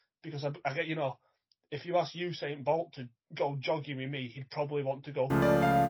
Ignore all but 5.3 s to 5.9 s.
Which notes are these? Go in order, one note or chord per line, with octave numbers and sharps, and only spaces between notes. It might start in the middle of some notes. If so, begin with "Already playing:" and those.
Already playing: C#2 C#3 F3 A3
D5
F5